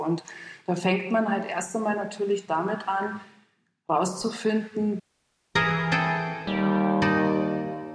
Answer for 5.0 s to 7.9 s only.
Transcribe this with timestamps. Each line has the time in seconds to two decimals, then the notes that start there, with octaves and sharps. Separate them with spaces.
5.55 E3 G#4 A#4 A#5
5.92 G#4 A4 G5
6.47 D#2 G3
7.02 D#4 D5 A5